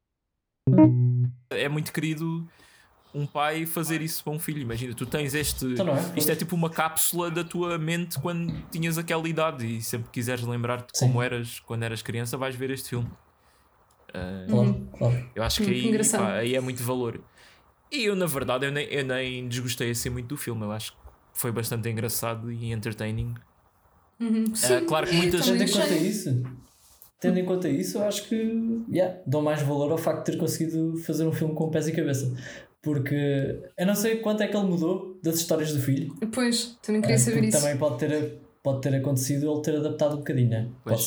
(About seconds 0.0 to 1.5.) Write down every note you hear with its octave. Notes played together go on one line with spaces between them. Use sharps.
C3
F#3
D#4
B2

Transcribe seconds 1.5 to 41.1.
é muito querido um pai fazer isso para um filho. Imagina, tu tens este. Então é? Isto é tipo uma cápsula da tua mente quando tinhas aquela idade e sempre que quiseres lembrar-te Sim. como eras quando eras criança, vais ver este filme. Ah, Claro, claro. eu acho que Hum, aí, engraçado. pá, aí é muito valor. E eu, na verdade, eu nem, eu nem desgostei assim muito do filme. Eu acho que foi bastante engraçado e entertaining. Uhum. Ah, claro que em conta achei. isso, tendo em conta isso, eu acho que yeah, dou mais valor ao facto de ter conseguido fazer um filme com pés e cabeça. Porque eu não sei quanto é que ele mudou das histórias do filho. Pois, também queria Ah, saber isso. também pode ter, pode ter acontecido ele ter adaptado um bocadinho, né? Pois. Pode